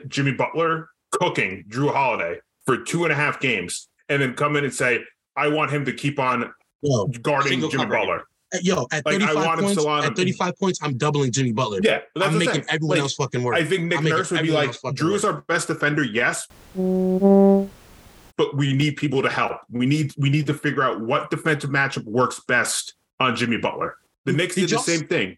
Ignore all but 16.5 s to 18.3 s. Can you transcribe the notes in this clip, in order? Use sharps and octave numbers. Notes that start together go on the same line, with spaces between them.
F#3
G3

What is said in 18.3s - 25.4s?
but we need people to help. We need we need to figure out what defensive matchup works best on Jimmy Butler. The Knicks Did did, the same thing.